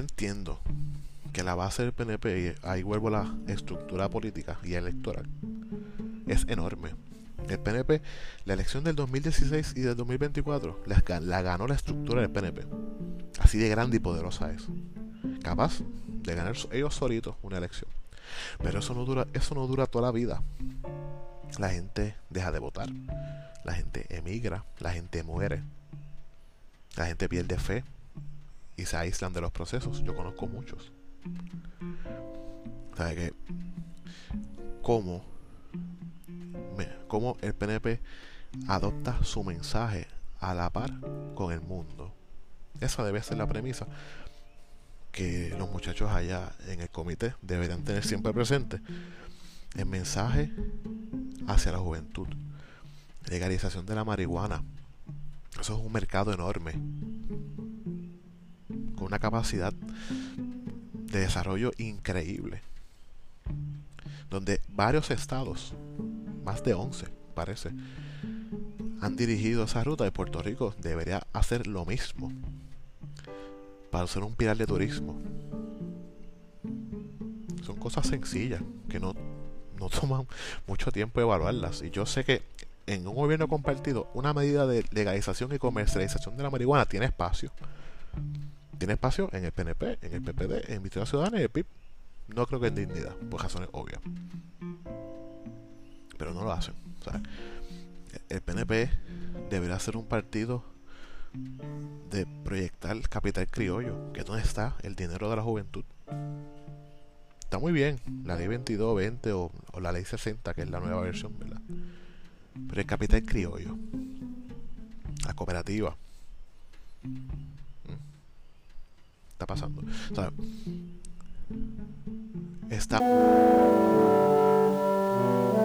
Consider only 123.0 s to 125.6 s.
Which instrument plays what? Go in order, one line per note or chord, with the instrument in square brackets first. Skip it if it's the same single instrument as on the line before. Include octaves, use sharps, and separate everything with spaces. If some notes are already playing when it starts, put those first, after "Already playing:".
Already playing: [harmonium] B3
A2
G3
D3
G3
G3
B2
A3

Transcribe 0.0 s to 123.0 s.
entiendo que la base del PNP, y ahí vuelvo a la estructura política y electoral, es enorme. El PNP, la elección del 2016 y del 2024, la, ganó la estructura del PNP. Así de grande y poderosa es. Capaz de ganar ellos solitos una elección. Pero eso no dura, eso no dura toda la vida. La gente deja de votar. La gente emigra. La gente muere. La gente pierde fe. Y se aíslan de los procesos. Yo conozco muchos. ¿Sabe qué? ¿Cómo, ¿Cómo el PNP adopta su mensaje a la par con el mundo? Esa debe ser la premisa que los muchachos allá en el comité deberían tener siempre presente. El mensaje hacia la juventud. Legalización de la marihuana. Eso es un mercado enorme. Una capacidad de desarrollo increíble. Donde varios estados, más de 11 parece, han dirigido esa ruta de Puerto Rico debería hacer lo mismo para ser un pilar de turismo. Son cosas sencillas que no, no toman mucho tiempo evaluarlas. Y yo sé que en un gobierno compartido, una medida de legalización y comercialización de la marihuana tiene espacio tiene espacio en el PNP, en el PPD, en Victoria Ciudadana y el PIB. No creo que en dignidad, por razones obvias. Pero no lo hacen. el PNP deberá ser un partido de proyectar capital criollo, que es donde está el dinero de la juventud. Está muy bien, la ley 2220 o, o la ley 60, que es la nueva versión, ¿verdad? Pero el capital criollo, la cooperativa, está pasando. está